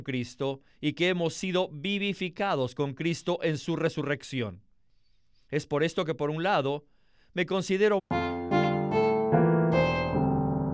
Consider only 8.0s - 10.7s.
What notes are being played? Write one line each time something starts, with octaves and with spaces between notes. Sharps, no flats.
F2 F4
D3 G3 F4
A2 A4
E3 A#3 F4
E1 C5
D2 D3 G3 C4